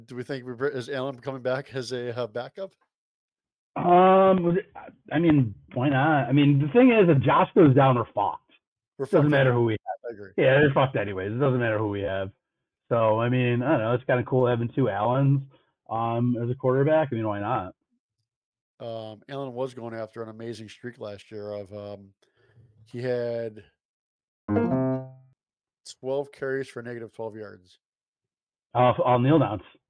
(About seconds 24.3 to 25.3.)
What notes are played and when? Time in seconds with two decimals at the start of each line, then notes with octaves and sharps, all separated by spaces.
24.48 G#2
24.56 A#3
24.63 F3
24.71 C3